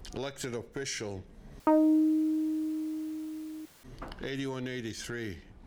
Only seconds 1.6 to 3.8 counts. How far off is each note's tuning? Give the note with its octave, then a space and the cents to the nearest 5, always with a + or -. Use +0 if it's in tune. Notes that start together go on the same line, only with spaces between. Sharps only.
D#4 +5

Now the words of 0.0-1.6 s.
elected official,